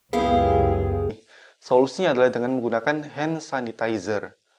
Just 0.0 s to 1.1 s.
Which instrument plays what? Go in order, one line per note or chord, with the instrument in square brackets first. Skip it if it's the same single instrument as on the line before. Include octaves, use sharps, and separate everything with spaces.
[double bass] C#2 F#2 [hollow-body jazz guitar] B3 [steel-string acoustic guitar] E4 G4 F5 [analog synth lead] G#4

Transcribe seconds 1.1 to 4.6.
nih. Solusinya adalah dengan menggunakan hand sanitizer.